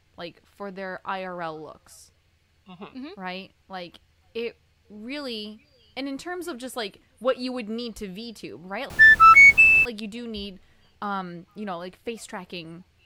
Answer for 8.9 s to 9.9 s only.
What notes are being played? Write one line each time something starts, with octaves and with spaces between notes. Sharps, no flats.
A6
E6
C#7
E7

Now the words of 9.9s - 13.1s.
Like you do need um, you know, like face tracking